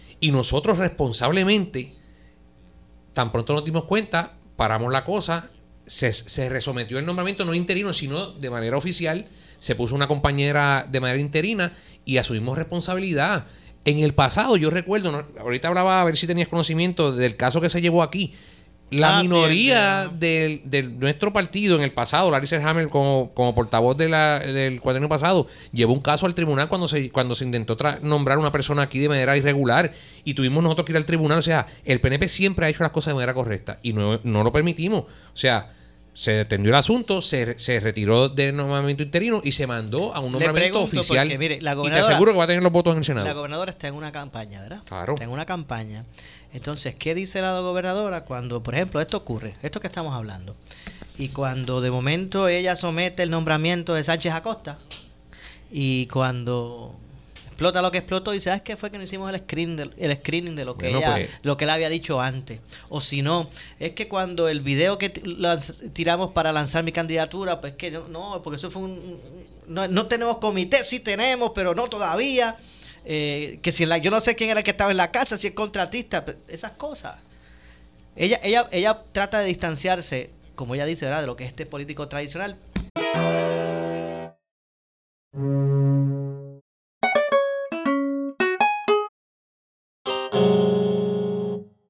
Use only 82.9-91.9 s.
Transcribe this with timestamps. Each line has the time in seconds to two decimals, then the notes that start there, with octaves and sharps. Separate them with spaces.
82.96 E4 G#4 A#4
83.14 E2 G4
85.36 C#3
87.03 F#5
87.15 D5
87.32 C#5
87.72 E4
87.85 C#4
88.40 F#4
88.60 G#5
88.88 G#4
90.06 C4 G4 C5 D#5 A#5
90.32 G#2 C3 F#3 G#3